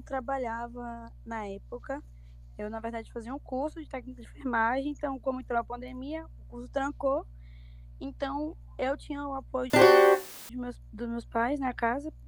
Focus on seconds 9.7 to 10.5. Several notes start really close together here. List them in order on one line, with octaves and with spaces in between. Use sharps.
D4 G4 C5 F#4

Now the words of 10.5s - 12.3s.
de meus, dos meus pais na casa,